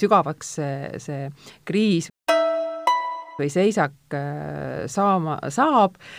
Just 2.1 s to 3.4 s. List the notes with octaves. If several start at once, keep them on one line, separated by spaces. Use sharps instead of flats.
D#4 E5
B5